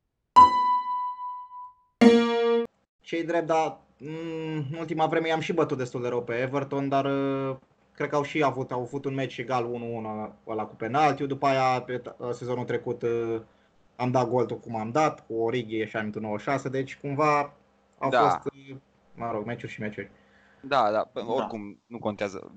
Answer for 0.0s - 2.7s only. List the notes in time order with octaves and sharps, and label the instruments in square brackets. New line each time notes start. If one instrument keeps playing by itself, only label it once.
[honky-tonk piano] B5
A#3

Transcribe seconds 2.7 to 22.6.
cei drept, dar mm, în ultima vreme i-am și bătut destul de rău pe Everton, dar uh, Cred că au și avut, au avut un meci egal 1-1 ăla cu penaltiu. După aia, pe sezonul trecut, uh, am dat gol cum am dat, cu Origi și am 96, deci cumva au da. fost, uh, mă rog, meciuri și meciuri. Da, da, da, oricum nu contează.